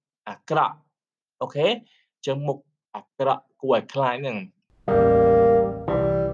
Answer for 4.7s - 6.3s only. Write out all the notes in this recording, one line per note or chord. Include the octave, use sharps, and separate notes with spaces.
A1 D#2 G3 A#3
C2 E3 G3